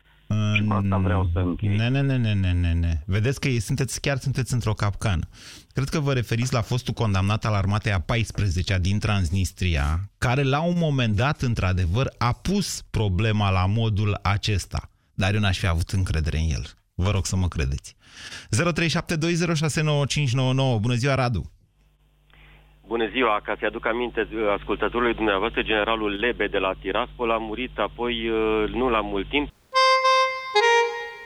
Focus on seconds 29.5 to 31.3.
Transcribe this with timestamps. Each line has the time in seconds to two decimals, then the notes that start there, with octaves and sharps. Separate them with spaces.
29.75 C5
30.03 C5
30.55 G#4
30.61 A#4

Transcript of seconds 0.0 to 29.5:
Și cu asta vreau să închei. Ne, ne, ne, ne, ne, ne, ne. Vedeți că e- sunteți, chiar sunteți într-o capcană. Cred că vă referiți la fostul condamnat al armatei a 14-a din Transnistria, care la un moment dat, într-adevăr, a pus problema la modul acesta. Dar eu n-aș fi avut încredere în el. Vă rog să mă credeți. 0372069599. Bună ziua, Radu! Bună ziua, ca să-i aduc aminte uh, ascultătorului dumneavoastră, generalul Lebe de la Tiraspol a murit apoi, uh, nu la mult timp,